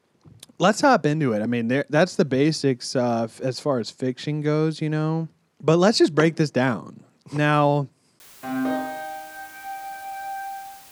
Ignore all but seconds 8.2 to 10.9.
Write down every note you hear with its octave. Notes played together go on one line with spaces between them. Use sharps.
C3 G5
D#4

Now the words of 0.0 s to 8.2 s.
let's hop into it. I mean, there, that's the basics uh, f- as far as fiction goes, you know. But let's just break this down. Now,